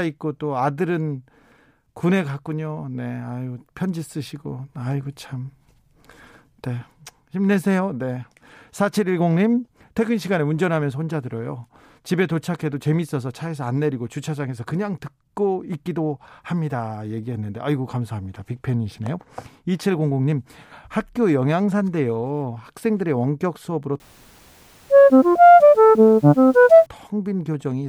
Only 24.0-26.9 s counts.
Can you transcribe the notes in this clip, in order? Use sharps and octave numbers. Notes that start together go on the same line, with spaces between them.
C#5
C4
F4
F5
D5
A4
A3
D3
C4
B4
E5